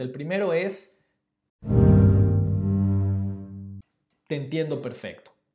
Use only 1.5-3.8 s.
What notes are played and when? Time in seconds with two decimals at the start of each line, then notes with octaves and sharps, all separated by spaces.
1.66 G#1 C#2 G2 A#2 D#3 G3
2.48 G2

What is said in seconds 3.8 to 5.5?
te entiendo perfecto.